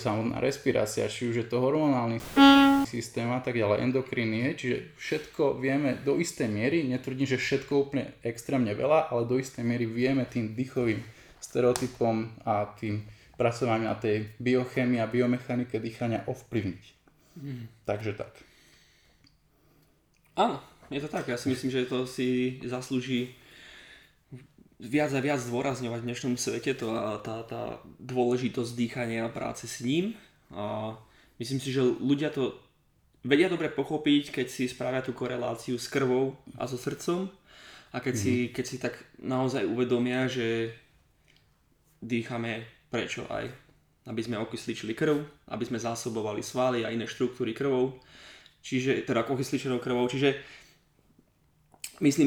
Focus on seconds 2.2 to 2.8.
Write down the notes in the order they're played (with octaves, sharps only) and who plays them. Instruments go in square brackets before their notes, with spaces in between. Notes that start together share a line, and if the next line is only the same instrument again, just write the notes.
[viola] C#4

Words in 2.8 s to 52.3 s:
systém a tak ďalej, endokrinie, čiže všetko vieme do istej miery, netvrdím, že všetko úplne extrémne veľa, ale do istej miery vieme tým dýchovým stereotypom a tým pracovaním na tej biochémii a biomechanike dýchania ovplyvniť. Hmm. Takže tak. Áno, je to tak. Ja si myslím, že to si zaslúži viac a viac zdôrazňovať v dnešnom svete, to, tá, tá dôležitosť dýchania a práce s ním. A myslím si, že ľudia to vedia dobre pochopiť, keď si spravia tú koreláciu s krvou a so srdcom a keď, mm. si, mhm. keď si tak naozaj uvedomia, že dýchame prečo aj aby sme okysličili krv, aby sme zásobovali svaly a iné štruktúry krvou, čiže teda okysličenou krvou, čiže myslím